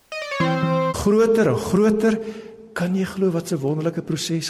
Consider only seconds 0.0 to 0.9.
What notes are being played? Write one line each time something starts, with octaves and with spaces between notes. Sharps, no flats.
D#5
D5
C#5
E3 C4 C5
E3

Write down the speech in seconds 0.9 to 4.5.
groter en groter. Kan jy glo wat 'n wonderlike proses